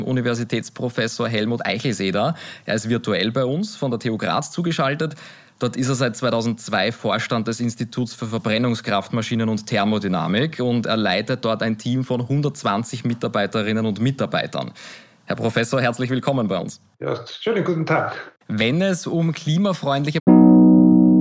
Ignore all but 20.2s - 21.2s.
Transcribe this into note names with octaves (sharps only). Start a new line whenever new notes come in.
F#3 B3 D#4